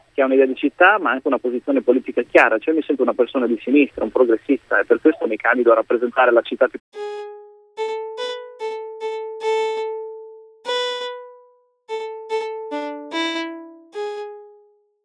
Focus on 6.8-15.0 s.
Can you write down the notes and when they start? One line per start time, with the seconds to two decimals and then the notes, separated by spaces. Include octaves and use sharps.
6.95 G#4
7.78 A4
8.18 B4
8.60 A4
9.01 A4
9.42 A4
10.65 B4
11.89 A4
12.30 A4
12.72 D4
13.12 E4
13.94 G#4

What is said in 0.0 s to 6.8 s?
che ha un'idea di città ma anche una posizione politica chiara, cioè mi sento una persona di sinistra, un progressista e per questo mi candido a rappresentare la città più